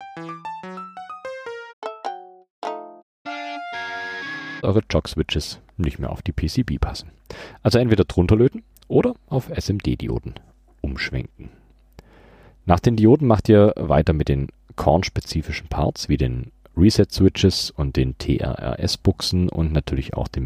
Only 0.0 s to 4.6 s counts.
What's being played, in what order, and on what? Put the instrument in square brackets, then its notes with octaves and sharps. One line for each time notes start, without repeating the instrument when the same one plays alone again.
[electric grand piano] G5
E3
D6
A5
F#3
E6
F#5
D#6
C5
A#4
[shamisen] A4 E5
F#3 G5
F3 A3 D#4
[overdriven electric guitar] D4 [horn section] F5 [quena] G#5
[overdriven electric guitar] F#4 A#4 [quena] G#6
[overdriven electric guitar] D#3 C#4